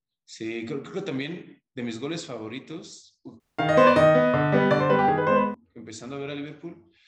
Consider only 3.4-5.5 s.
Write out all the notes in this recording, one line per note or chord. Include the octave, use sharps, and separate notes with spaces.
D#3 F5
D#5
B3 C5
D5
D#3 D#5
B3
D3
G3 B3
D3 D5
C5
G3 B3 B4
G4
D#3 G#4
B4
G#3 B3 C5
B4